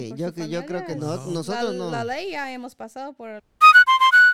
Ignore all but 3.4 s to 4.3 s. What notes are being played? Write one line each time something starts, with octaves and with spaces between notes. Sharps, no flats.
D#6
F#6
C6
C6
F#6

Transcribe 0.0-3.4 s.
Sí, yo, yo creo que nosotros la, no. La ley ya hemos pasado por la